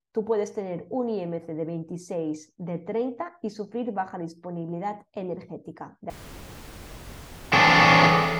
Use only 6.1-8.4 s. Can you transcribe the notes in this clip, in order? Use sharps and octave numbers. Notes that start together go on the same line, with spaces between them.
E3 C4 D4 G#4 A4 C#5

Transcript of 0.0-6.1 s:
Tú puedes tener un IMC de 26, de 30 y sufrir baja disponibilidad energética, ¿de